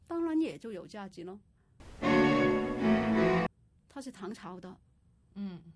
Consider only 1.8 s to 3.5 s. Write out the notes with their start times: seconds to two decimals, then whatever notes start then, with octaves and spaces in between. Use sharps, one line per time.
2.02 D3 A3 A#3 D4 F#4 C#5
2.35 B2
2.78 A2 E3 A3 A#3 C#4 F#4
3.13 E3 F3 A3 E4 F#4